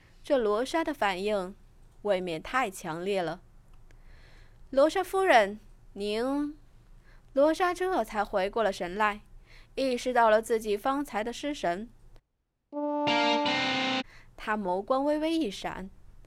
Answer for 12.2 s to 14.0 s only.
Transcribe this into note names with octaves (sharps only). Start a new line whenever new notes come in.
D4
A#3 A#4
C4 B4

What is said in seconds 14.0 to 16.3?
她眸光微微一闪，